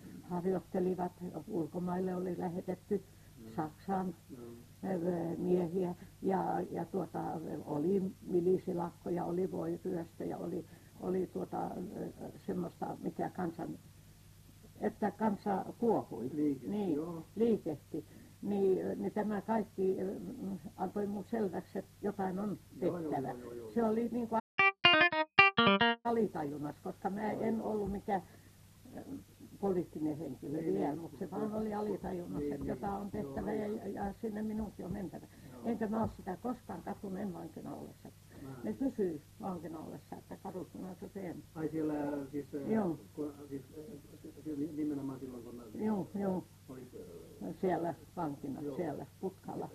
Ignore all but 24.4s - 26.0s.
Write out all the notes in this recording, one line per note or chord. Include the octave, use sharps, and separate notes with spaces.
G4
F4
D#4
F4
D#4
G4
A#3
G3
A#3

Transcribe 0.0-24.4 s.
harjoittelivat, ulkomaille oli lähetetty Saksaan ö, miehiä ja, ja tuota, oli milisilakkoja, oli voiryöstöjä, oli, oli tuota, ö, semmoista, mikä kansan että kansa kuohui. Liike, niin, joo. liikehti. Niin, niin tämä kaikki antoi mun selväksi, että jotain on Joo, tehtävä. joo, joo, joo, Se oli niin kuin